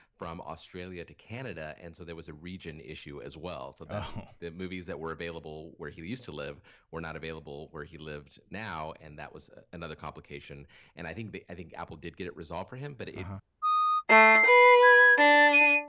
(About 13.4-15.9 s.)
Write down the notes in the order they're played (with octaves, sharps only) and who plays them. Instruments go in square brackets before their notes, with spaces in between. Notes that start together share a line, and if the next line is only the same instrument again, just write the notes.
[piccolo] D#6
[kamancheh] A3 [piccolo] C7
[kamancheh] B4
[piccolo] G#6
[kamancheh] D4 [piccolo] A6
[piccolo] D#7